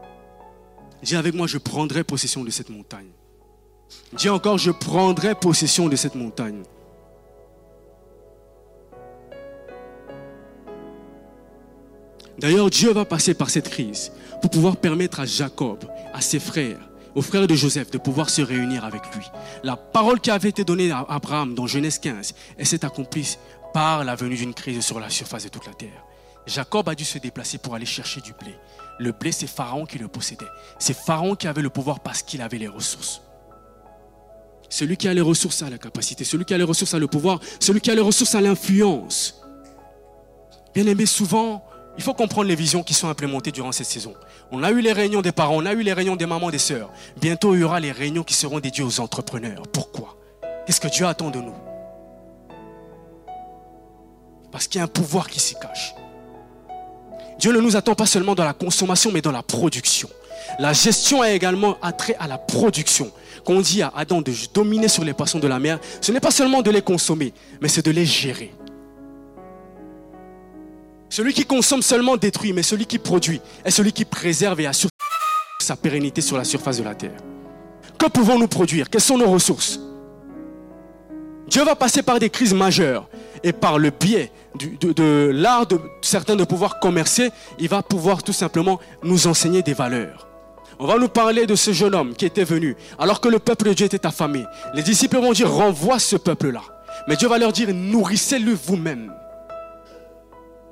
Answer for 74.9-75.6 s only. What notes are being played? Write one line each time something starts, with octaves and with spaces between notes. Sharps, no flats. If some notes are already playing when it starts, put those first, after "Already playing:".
D6
E6
D#6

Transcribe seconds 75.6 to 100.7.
sa pérennité sur la surface de la terre. Que pouvons-nous produire? Quelles sont nos ressources? Dieu va passer par des crises majeures et par le biais de, l'art de certains de pouvoir commercer, il va pouvoir tout simplement nous enseigner des valeurs. On va nous parler de ce jeune homme qui était venu alors que le peuple de Dieu était affamé. Les disciples vont dire renvoie ce peuple-là. Mais Dieu va leur dire nourrissez-le vous-même.